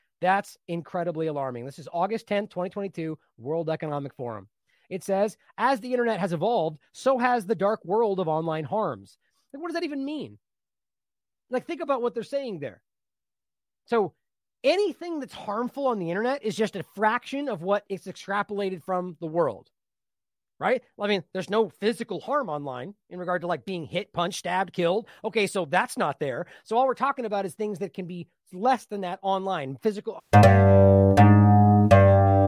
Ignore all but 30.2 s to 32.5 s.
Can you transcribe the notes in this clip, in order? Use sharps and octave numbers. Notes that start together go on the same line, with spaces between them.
G#2
G2
G#2
G2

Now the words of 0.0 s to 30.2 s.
That's incredibly alarming. This is August 10th, 2022, World Economic Forum. It says, as the internet has evolved, so has the dark world of online harms. Like, what does that even mean? Like, think about what they're saying there. So, anything that's harmful on the internet is just a fraction of what is extrapolated from the world. Right? I mean, there's no physical harm online in regard to like being hit, punched, stabbed, killed. Okay, so that's not there. So all we're talking about is things that can be less than that online, physical,